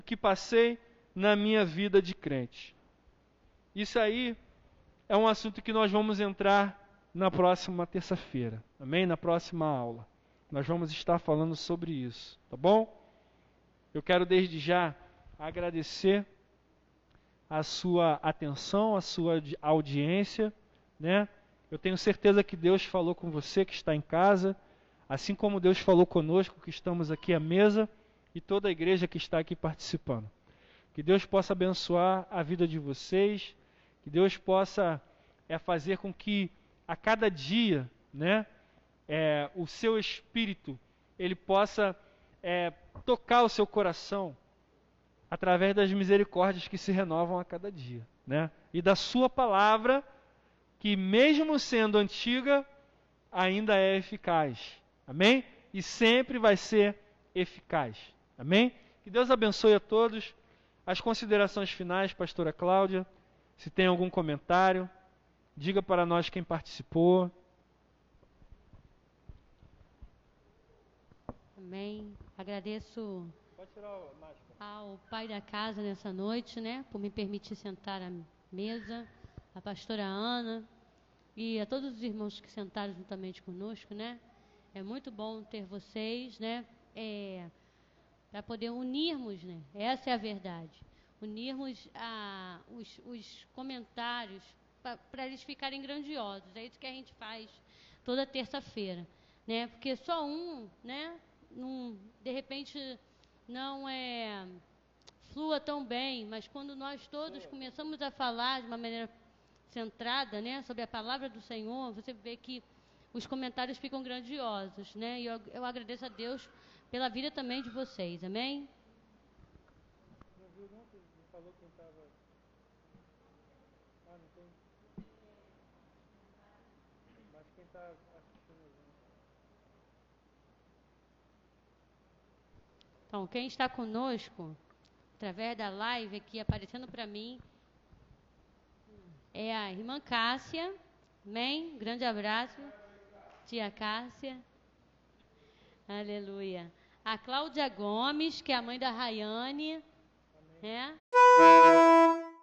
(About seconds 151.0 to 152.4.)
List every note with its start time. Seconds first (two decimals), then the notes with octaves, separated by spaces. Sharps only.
151.15 B4
151.39 E4
151.62 E4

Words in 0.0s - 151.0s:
que passei na minha vida de crente. Isso aí é um assunto que nós vamos entrar na próxima terça-feira, amém? Na próxima aula. Nós vamos estar falando sobre isso, tá bom? Eu quero desde já agradecer a sua atenção, a sua audiência, né? Eu tenho certeza que Deus falou com você que está em casa, assim como Deus falou conosco que estamos aqui à mesa e toda a igreja que está aqui participando. Que Deus possa abençoar a vida de vocês, que Deus possa é, fazer com que a cada dia, né, é, o seu espírito ele possa é, tocar o seu coração através das misericórdias que se renovam a cada dia, né? E da sua palavra que mesmo sendo antiga ainda é eficaz. Amém? E sempre vai ser eficaz. Amém? Que Deus abençoe a todos. As considerações finais, pastora Cláudia, se tem algum comentário, diga para nós quem participou. Amém. Agradeço ao pai da casa nessa noite, né, por me permitir sentar à mesa, a pastora Ana e a todos os irmãos que sentaram juntamente conosco, né. É muito bom ter vocês, né, é, para poder unirmos, né. Essa é a verdade. Unirmos a, os, os comentários para eles ficarem grandiosos. É isso que a gente faz toda terça-feira, né? Porque só um, né, não, de repente não é flua tão bem, mas quando nós todos começamos a falar de uma maneira centrada, né, sobre a palavra do Senhor, você vê que os comentários ficam grandiosos, né? E eu, eu agradeço a Deus pela vida também de vocês. Amém? Não viu não? Falou quem estava. Ah, não tem. Está Então, quem está conosco, através da live aqui aparecendo para mim, é a irmã Cássia. Amém? Grande abraço. Tia Cássia. Aleluia. A Cláudia Gomes, que é a mãe da Rayane. É?